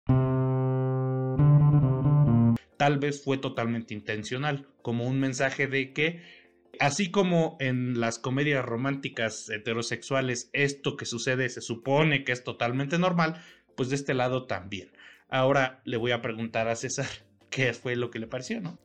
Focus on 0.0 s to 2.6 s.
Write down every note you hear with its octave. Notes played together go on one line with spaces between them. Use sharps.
C3
D3
D3
D3
C3
D3
A#2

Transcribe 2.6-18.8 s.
tal vez fue totalmente intencional, como un mensaje de que Así como en las comedias románticas heterosexuales esto que sucede se supone que es totalmente normal, pues de este lado también. Ahora le voy a preguntar a César qué fue lo que le pareció, ¿no?